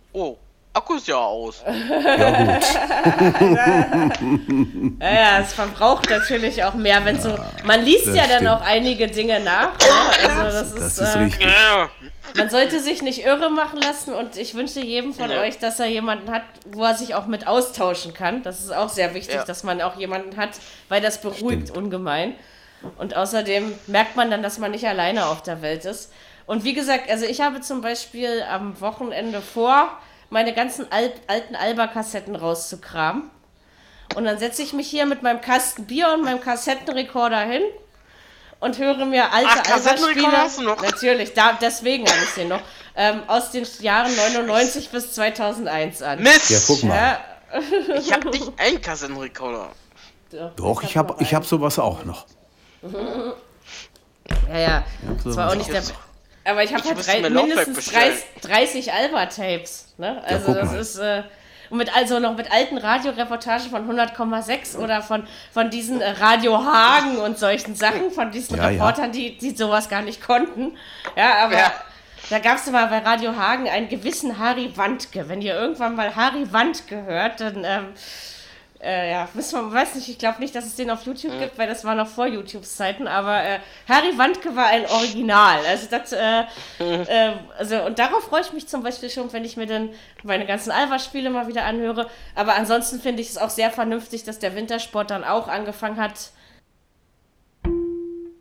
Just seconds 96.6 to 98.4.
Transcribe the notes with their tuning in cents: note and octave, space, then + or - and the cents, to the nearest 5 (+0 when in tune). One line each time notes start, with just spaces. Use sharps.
F4 -35